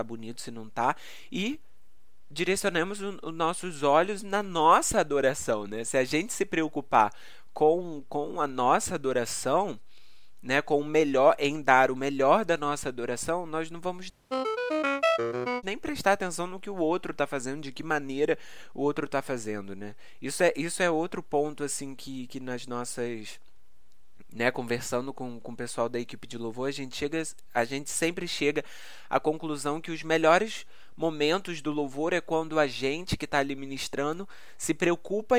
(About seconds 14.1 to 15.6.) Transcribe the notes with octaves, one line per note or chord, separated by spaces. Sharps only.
C4
A4
B4
D#4
C#4
E5
A#2
B2
B3